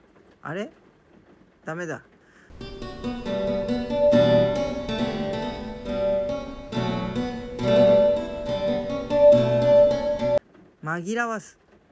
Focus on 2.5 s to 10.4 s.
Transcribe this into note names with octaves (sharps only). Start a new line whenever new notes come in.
G4
F#4
B3
B2 G3 A3
B3
B3
D4
E2 B2 G3 D4
C#4
A3
D2 D3 G3 B3
A3
B3
B2 G3 B3
C#4
E2 B2 F#3 A3
B3
B2 G3 A3 B3
B3
D4
E4
F#2 D3 G3 D4
B3
C#4
D4
B2 E4
A3
D4
C#4
B2 D4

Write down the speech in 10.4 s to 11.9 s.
紛らわす。